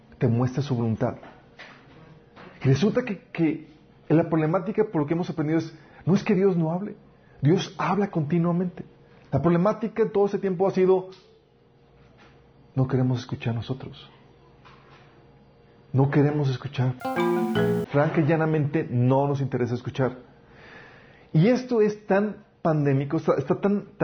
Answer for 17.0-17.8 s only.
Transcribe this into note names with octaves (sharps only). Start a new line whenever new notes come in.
C4 F5
F3 A#3 F4 B5
A3
A#1 G#4 B4 E5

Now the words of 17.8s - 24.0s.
Franca y llanamente no nos interesa escuchar. Y esto es tan pandémico, está, tan,